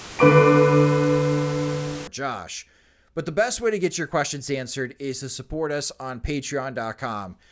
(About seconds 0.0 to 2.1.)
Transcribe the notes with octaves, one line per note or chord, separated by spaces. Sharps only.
D3 B4 D6 D7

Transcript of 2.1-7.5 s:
Josh. But the best way to get your questions answered is to support us on patreon.com